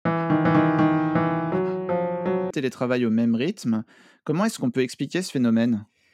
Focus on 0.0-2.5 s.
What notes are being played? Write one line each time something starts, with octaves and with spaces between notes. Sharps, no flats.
E3
D#3
E3
D#3
D#3
E3
F#3
F3
F#3